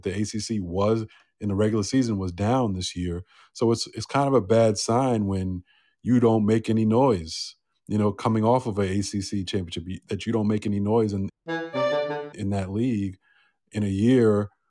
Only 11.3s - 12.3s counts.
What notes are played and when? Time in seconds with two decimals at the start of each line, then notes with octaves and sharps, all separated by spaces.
11.48 E3
11.74 C3 D5
11.91 D3
12.09 D3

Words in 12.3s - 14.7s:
in that league in a year